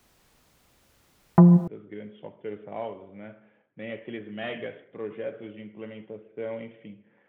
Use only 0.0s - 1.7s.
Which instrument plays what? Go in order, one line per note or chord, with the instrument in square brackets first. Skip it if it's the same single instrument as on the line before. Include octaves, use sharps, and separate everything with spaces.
[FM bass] F3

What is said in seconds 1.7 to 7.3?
das grandes software houses, né? Nem aqueles megas projetos de implementação, enfim.